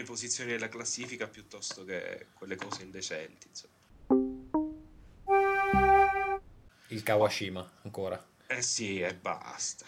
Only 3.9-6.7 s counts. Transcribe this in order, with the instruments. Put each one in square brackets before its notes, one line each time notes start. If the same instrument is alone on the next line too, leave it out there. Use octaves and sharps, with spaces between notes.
[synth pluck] C4 G4
D#4
[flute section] G4 G5
[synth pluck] C2